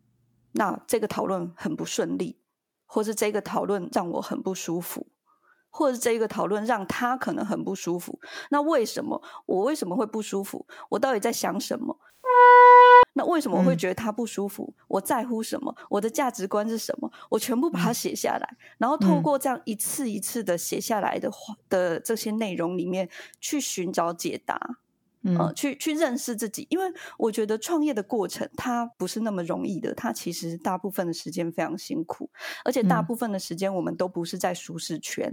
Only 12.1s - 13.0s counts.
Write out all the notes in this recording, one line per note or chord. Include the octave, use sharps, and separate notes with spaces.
B4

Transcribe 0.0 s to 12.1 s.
那这个讨论很不顺利，或是这个讨论让我很不舒服。或者这一个讨论让他可能很不舒服，那为什么我为什么会不舒服？我到底在想什么？